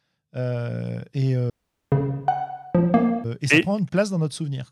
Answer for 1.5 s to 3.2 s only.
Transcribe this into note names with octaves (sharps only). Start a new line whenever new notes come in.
C#3
F#5
F3
A#3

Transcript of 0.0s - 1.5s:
Euh, et,